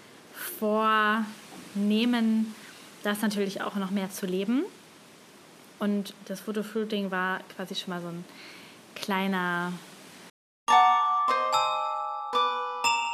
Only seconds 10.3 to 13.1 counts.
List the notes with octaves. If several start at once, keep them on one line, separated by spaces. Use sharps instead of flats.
F#5 A5 A#5 D6
C5 D#5 C6
G#5 A5 E6
B4 D6
A#5 D6 E7 F7